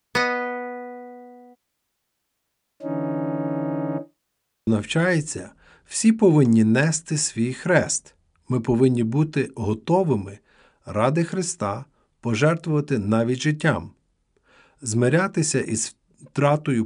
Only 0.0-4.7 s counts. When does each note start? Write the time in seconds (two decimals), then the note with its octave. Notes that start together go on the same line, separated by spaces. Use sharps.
0.15 B3 D#5
2.82 D3 E3 C#4 D#4